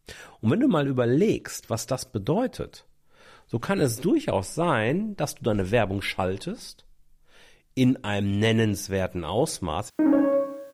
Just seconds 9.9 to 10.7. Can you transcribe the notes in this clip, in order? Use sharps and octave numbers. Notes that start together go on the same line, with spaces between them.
D#4
C#4
C#5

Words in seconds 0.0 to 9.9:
Und wenn du mal überlegst, was das bedeutet, so kann es durchaus sein, dass du deine Werbung schaltest in einem nennenswerten Ausmaß.